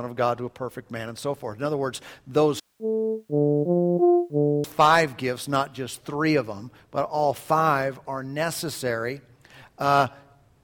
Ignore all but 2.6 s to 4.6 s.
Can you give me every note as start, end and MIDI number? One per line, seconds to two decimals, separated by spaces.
2.82 3.14 57
3.31 3.63 50
3.65 3.96 53
3.99 4.20 65
4.33 4.62 50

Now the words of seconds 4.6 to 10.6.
five gifts, not just three of them, but all five are necessary. Uh,